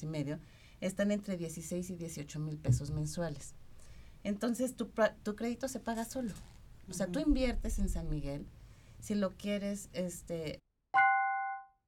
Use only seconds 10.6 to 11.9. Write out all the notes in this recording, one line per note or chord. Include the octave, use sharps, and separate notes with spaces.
G5 C6 F#6 C7